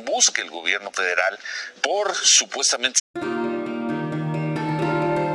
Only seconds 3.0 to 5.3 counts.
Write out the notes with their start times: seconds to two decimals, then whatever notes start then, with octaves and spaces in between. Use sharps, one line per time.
3.16 F4
3.21 A#3 D#4 G4
3.44 G3
3.66 A#3
3.89 D#3 D#4 G4
4.12 D#3
4.34 G3
4.56 D#3 A4
4.69 A#4
4.79 G3 F4 A4
5.02 G3
5.16 C5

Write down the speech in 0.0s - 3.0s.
busca el gobierno federal por supuestamente